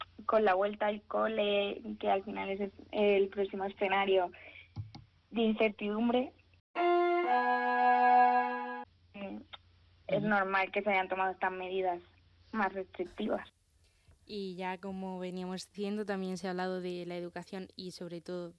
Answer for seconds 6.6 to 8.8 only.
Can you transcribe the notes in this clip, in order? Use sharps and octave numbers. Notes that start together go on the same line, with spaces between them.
F4
B3 F#5 G#5